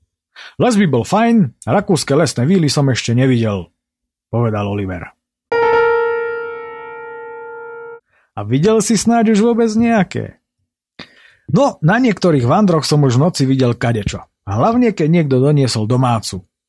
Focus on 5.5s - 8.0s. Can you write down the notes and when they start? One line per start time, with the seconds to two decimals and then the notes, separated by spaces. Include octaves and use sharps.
5.52 A#4
5.62 A4
5.73 A#4